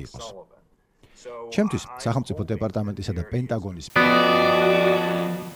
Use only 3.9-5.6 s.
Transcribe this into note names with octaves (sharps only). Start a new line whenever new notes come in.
F3 B3 F#4 D5 D#5